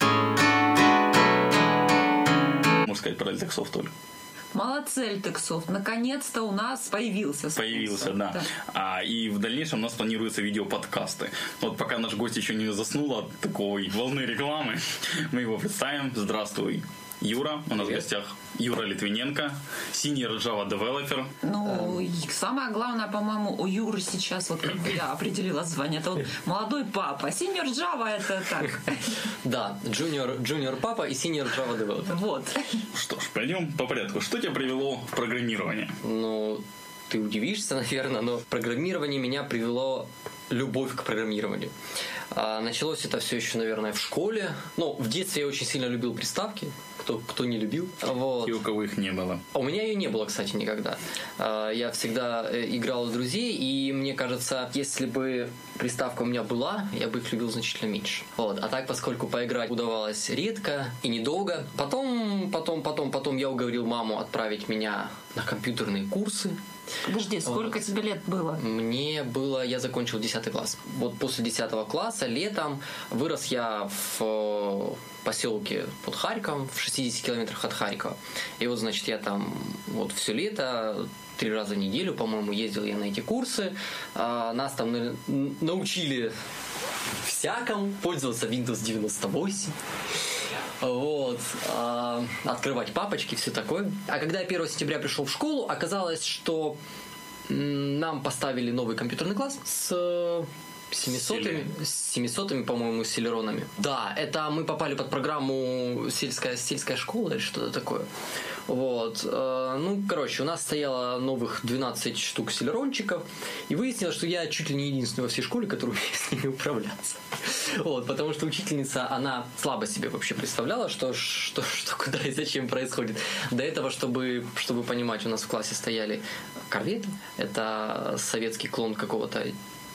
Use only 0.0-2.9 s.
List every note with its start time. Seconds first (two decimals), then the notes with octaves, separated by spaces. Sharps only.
0.01 A2 G#3 C#4 G#4
0.37 A3 D4 F#4 A4 D5
0.75 G#3 D4 F#4 B4 D5
1.13 B2 F#3 A3 E4 B4
1.51 E3 G#3 B3 D4
1.89 F#3 A3 D4
2.26 C#3 E3 G#3
2.63 C#3 E3 A3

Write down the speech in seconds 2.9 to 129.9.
можешь сказать про Altexoft, Оль? Молодцы, Альтексофт. Наконец-то у нас появился спонсор. Появился, да. да. А, и в дальнейшем у нас планируются видеоподкасты. Вот пока наш гость еще не заснул от такой волны рекламы, мы его представим. Здравствуй, Юра. У нас Привет. в гостях Юра Литвиненко, senior Java developer. Ну, эм. самое главное, по-моему, у Юры сейчас, вот как бы я определила звание, это вот молодой папа. Senior Java это так. Да, junior, junior папа и senior Java developer. Вот. Что ж, пойдем по порядку. Что тебя привело в программирование? Ну, ты удивишься, наверное, но программирование меня привело любовь к программированию. А началось это все еще, наверное, в школе. Ну, в детстве я очень сильно любил приставки. Кто, кто не любил. Вот. И у кого их не было. А у меня ее не было, кстати, никогда. А, я всегда э, играл у друзей, и мне кажется, если бы приставка у меня была, я бы их любил значительно меньше. Вот. А так, поскольку поиграть удавалось редко и недолго, потом, потом, потом, потом я уговорил маму отправить меня на компьютерные курсы. Подожди, сколько вот. тебе лет было? Мне было, я закончил 10 класс. Вот после 10 класса, летом, вырос я в э, поселке под Харьковом, в 60 километрах от Харькова. И вот, значит, я там вот все лето три раза в неделю, по-моему, ездил я на эти курсы. А, нас там научили всякому пользоваться Windows 98 вот, э, открывать папочки, все такое. А когда я 1 сентября пришел в школу, оказалось, что нам поставили новый компьютерный класс с 700 с 700 по-моему, селеронами. Да, это мы попали под программу сельская, сельская школа или что-то такое. Вот. Э, ну, короче, у нас стояло новых 12 штук селерончиков, и выяснилось, что я чуть ли не единственный во всей школе, который умеет с ними управляться. Вот, потому что учительница, она слабо себе вообще представляла, что, что, что куда и зачем происходит. До этого, чтобы, чтобы понимать, у нас в классе стояли корветы. Это советский клон какого-то